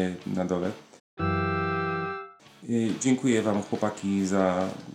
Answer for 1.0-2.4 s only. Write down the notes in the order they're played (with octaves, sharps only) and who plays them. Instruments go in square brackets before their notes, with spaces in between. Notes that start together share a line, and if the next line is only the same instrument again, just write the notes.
[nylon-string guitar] F#2 [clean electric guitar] E3 [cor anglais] G4 [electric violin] F5 E6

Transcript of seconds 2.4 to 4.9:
Y, Dziękuję Wam chłopaki za